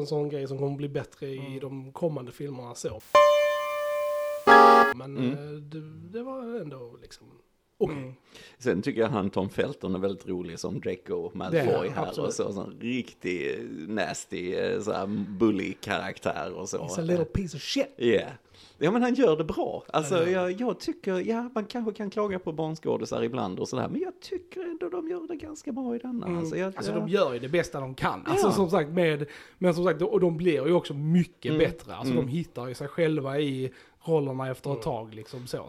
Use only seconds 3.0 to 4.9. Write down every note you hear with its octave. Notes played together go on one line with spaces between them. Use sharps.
D5 C6
A#3 C#4 G4 G#4 G#6